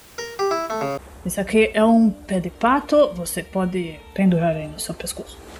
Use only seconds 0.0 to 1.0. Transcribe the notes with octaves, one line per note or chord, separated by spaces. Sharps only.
A#4
G4
E4
A3
C#3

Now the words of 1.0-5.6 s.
Esse aqui é um pé de pato. Você pode pendurar aí no seu pescoço.